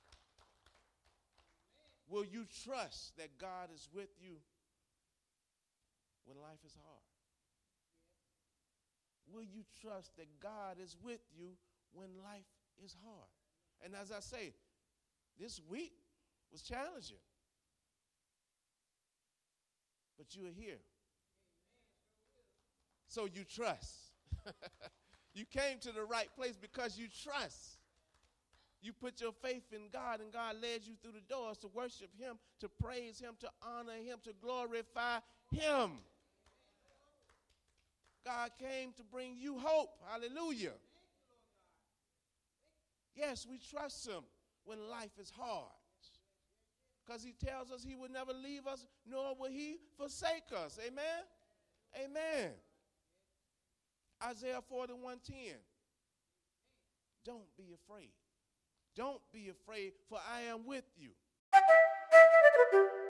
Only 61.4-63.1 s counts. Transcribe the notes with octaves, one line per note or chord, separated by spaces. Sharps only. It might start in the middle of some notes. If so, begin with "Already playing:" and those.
G5
E5
E5
E5
D5
D5
B4
G4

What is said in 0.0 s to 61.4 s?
Will you trust that God is with you when life is hard? Will you trust that God is with you when life is hard? And as I say, this week was challenging. But you are here. So you trust. you came to the right place because you trust. You put your faith in God, and God led you through the doors to worship Him, to praise Him, to honor Him, to glorify Him. God came to bring you hope. Hallelujah. Yes, we trust Him when life is hard. Because He tells us He will never leave us, nor will He forsake us. Amen? Amen. Isaiah 41:10. Don't be afraid. Don't be afraid, for I am with you.